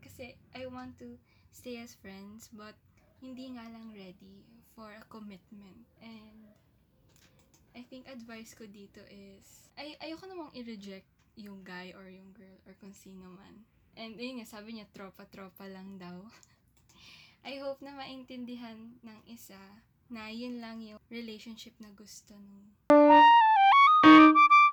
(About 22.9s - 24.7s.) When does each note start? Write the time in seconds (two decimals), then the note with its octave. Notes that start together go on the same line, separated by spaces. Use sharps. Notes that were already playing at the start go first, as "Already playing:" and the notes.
Already playing: D4
23.08 A#5
23.41 A5
23.56 G5
23.72 C#6
23.87 D#6
24.03 D#4 C#6
24.18 D6
24.34 D6
24.50 D6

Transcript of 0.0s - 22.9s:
Kasi I want to stay as friends, but hindi nga lang ready for a commitment. And I think advice ko dito is, ay, ayoko namang i-reject yung guy or yung girl or kung sino man. And ayun nga, sabi niya, tropa-tropa lang daw. I hope na maintindihan ng isa na yun lang yung relationship na gusto ng